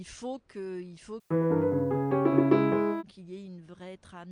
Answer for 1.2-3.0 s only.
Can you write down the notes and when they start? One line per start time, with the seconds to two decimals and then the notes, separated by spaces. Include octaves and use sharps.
1.30 E3 B4
1.41 B4
1.50 G2 A#4
1.62 B4
1.72 C#3 B4
1.91 C#3 G#4
2.11 C#4 G4
2.25 E4
2.32 C#3
2.38 E4
2.51 G#3 E4
2.72 G#3